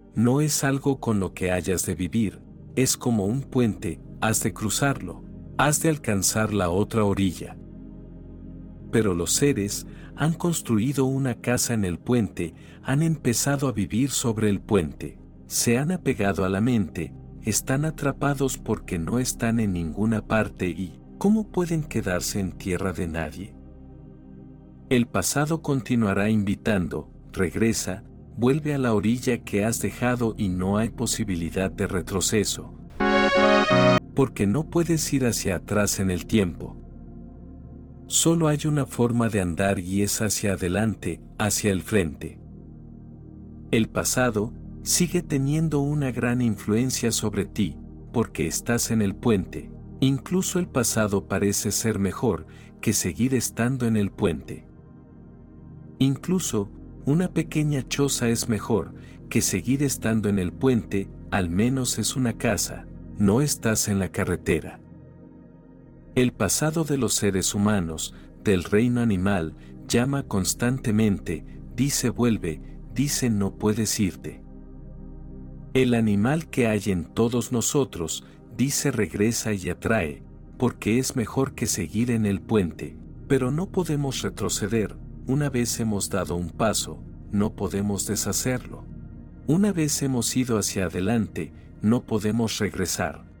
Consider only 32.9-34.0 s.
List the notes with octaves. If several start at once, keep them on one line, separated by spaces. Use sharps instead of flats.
G#3 C#4 F#4 C#5
G#3 C#4 F#4 D#5
B2 F#3 C#4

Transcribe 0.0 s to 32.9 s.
no es algo con lo que hayas de vivir, es como un puente, has de cruzarlo, has de alcanzar la otra orilla pero los seres han construido una casa en el puente, han empezado a vivir sobre el puente, se han apegado a la mente, están atrapados porque no están en ninguna parte y, ¿cómo pueden quedarse en tierra de nadie? El pasado continuará invitando, regresa, vuelve a la orilla que has dejado y no hay posibilidad de retroceso,